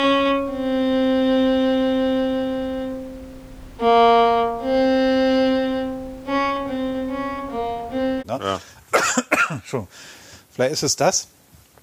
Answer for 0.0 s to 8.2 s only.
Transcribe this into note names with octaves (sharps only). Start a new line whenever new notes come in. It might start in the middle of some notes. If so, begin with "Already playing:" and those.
Already playing: C#4
C4
A#3
C4
C#4
C4
C#4
A#3
C4